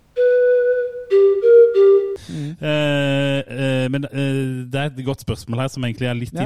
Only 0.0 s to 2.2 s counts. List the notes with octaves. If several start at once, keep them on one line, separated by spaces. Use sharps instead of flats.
B4
G4
A#4
G4